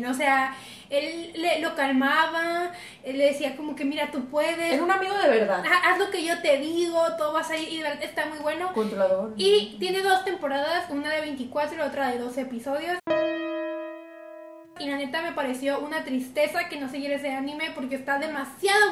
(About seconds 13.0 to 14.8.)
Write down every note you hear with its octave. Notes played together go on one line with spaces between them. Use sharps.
E4 D#5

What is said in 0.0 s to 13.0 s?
O sea, él le, lo calmaba, él le decía como que mira, tú puedes. Es un amigo de verdad. Haz lo que yo te digo, todo va a salir y de verdad está muy bueno. Controlador. Y tiene dos temporadas, una de 24 y la otra de 12 episodios.